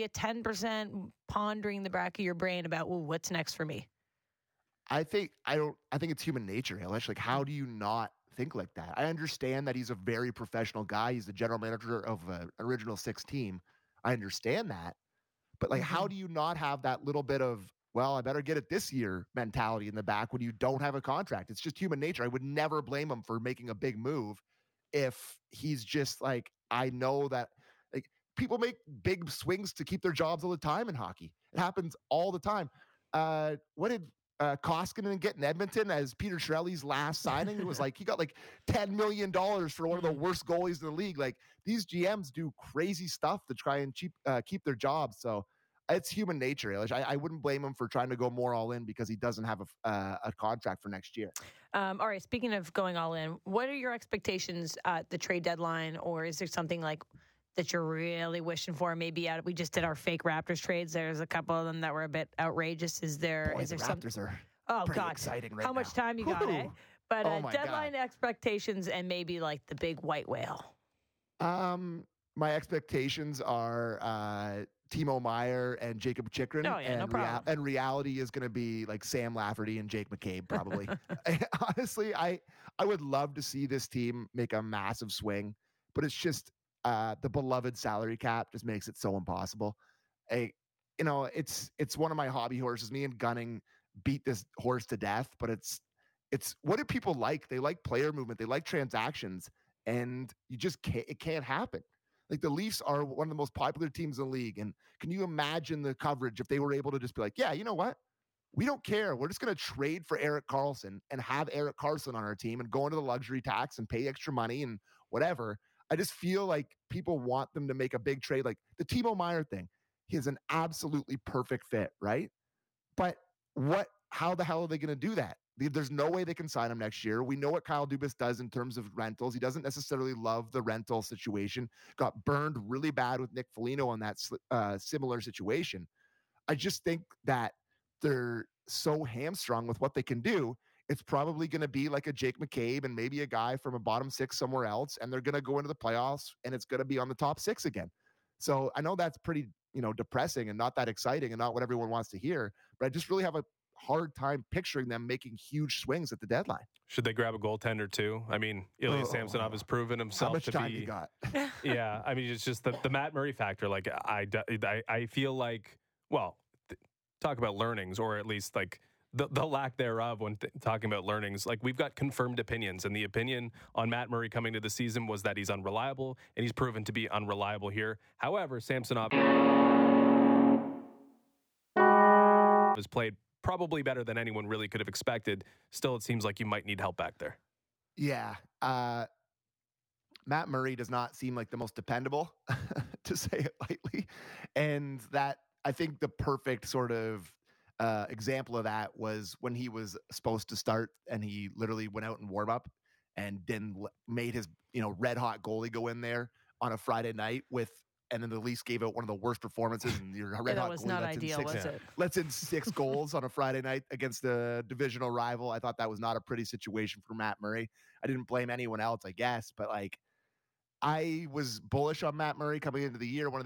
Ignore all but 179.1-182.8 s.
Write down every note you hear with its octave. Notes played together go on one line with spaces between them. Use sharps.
A#2 C#3
G3 G#3 F#4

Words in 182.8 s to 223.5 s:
has played probably better than anyone really could have expected. Still, it seems like you might need help back there. Yeah. Uh, Matt Murray does not seem like the most dependable, to say it lightly. And that I think the perfect sort of uh, example of that was when he was supposed to start and he literally went out and warm up and then made his you know red hot goalie go in there on a Friday night with and then the Leafs gave out one of the worst performances and your red hot goalie not lets ideal, in six, lets in six goals on a Friday night against a divisional rival. I thought that was not a pretty situation for Matt Murray. I didn't blame anyone else, I guess, but like I was bullish on Matt Murray coming into the year, one of